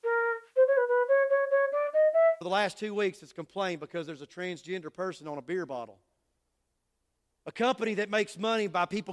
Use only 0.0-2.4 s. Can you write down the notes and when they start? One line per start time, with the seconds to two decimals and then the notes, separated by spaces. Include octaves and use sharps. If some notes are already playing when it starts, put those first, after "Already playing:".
0.04 A#4
0.56 C5
0.68 C#5
0.77 B4
0.88 B4
1.08 C#5
1.30 C#5
1.51 C#5
1.72 D5
1.94 D#5
2.13 E5